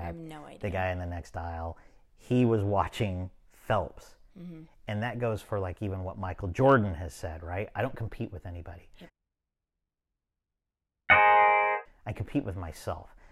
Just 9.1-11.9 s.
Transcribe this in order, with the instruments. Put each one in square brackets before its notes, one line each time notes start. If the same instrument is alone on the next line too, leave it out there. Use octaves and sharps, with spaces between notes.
[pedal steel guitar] G#4 A#4 C5 D#5 F#5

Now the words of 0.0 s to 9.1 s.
I have no idea. The guy in the next aisle. He was watching Phelps. Mm-hmm. And that goes for like even what Michael Jordan has said, right? I don't compete with anybody.